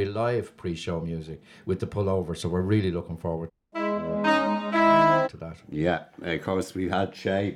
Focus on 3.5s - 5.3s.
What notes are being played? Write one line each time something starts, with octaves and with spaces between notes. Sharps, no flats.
G#3 E4
E2
G#3
C#4 D#4
G#3
G#3
G#3 E4
D#3
C4